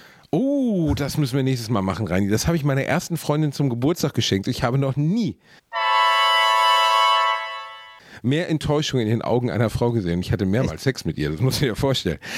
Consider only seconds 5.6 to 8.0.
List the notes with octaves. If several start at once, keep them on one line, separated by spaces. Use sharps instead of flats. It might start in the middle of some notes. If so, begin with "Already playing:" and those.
C5 C#5 E5 A5 B5 C#6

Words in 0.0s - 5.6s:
Oh, das müssen wir nächstes Mal machen, Reini. Das habe ich meiner ersten Freundin zum Geburtstag geschenkt. Ich habe noch nie